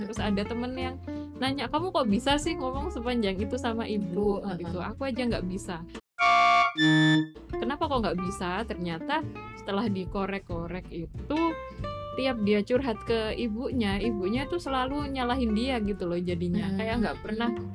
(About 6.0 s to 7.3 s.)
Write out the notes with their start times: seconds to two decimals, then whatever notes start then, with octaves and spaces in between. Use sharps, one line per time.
6.19 F5 C#6 D6
6.77 D#3 A6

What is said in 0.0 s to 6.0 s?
Terus ada temen yang nanya kamu kok bisa sih ngomong sepanjang itu sama ibu? Ibu, uh-uh. gitu. aku aja nggak bisa.